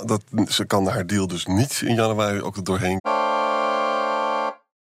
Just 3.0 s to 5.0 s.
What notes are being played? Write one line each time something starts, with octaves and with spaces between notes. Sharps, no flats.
A3 D4 C5 C#5 F5 G5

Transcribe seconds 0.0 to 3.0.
dat ze kan haar deal dus niet in januari ook er doorheen